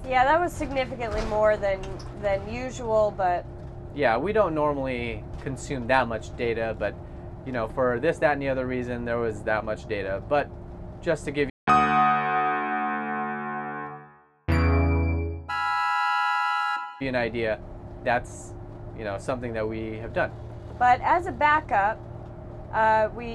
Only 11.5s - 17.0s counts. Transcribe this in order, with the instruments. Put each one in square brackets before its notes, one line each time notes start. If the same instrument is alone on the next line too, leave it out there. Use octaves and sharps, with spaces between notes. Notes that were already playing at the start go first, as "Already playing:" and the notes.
[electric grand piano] D2 F#5 D#6
[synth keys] E2 C#3 D7
[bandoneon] G#5 B5 E6 F6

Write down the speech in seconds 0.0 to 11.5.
Yeah, that was significantly more than than usual, but Yeah, we don't normally consume that much data, but you know, for this, that, and the other reason, there was that much data. But just to give